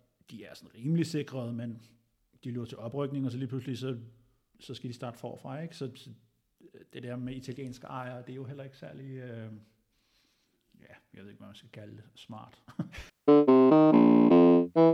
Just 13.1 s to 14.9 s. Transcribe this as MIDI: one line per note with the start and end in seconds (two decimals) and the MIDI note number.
13.28 13.40 50
13.48 13.66 48
13.71 13.92 51
13.92 14.29 34
14.30 14.60 41
14.76 14.90 52